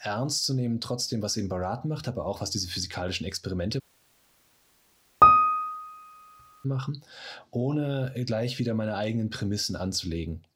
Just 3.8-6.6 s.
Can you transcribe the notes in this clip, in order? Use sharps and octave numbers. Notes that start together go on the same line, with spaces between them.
D#6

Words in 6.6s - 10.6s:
machen, ohne gleich wieder meine eigenen Prämissen anzulegen.